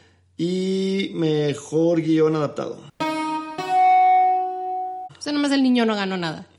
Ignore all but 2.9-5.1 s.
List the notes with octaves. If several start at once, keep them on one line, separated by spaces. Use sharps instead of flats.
D#4
F#4